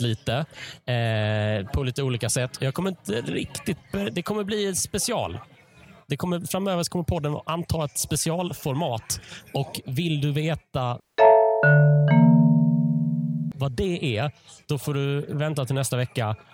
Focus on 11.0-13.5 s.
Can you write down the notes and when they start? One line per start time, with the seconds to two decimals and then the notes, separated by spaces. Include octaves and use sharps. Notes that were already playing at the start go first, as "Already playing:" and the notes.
11.18 A4 C#5 E5 F5 A5 A#5
11.63 D3
12.08 E3 A#3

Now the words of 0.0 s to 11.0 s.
lite eh, på lite olika sätt. Jag kommer inte riktigt... Det kommer bli ett special. Det kommer, framöver så kommer podden anta ett specialformat. Och Vill du veta